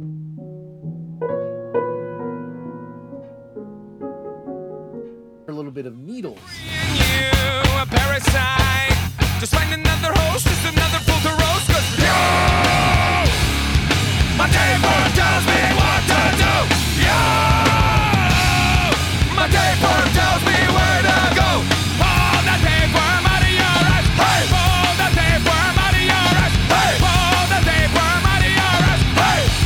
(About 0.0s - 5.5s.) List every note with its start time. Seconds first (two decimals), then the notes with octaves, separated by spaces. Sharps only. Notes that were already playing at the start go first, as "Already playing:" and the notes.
Already playing: D#3
0.37 F#3
0.82 E2
1.21 B4
1.29 A#2 C#5
1.74 A#2 B4
2.19 B3 A#4
2.64 A#2
3.11 C#4
3.56 G#3
4.01 C#4 G#4
4.24 G#4
4.46 C#4 F#4
4.70 G#4
4.93 A#3 A#4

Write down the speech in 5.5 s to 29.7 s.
a little bit of Needles. you a parasite. Just find another host, just another fool to roast. Cause you, my tells me what to do. You, my tells me where to go. Pull the tapeworm out of your. Hey, pull the tapeworm